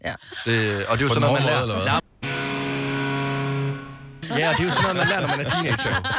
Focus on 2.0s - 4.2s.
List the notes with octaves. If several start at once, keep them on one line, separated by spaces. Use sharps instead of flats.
C#3 B3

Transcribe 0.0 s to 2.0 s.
Ja. Det, og det er jo sådan noget, man måde, lærer.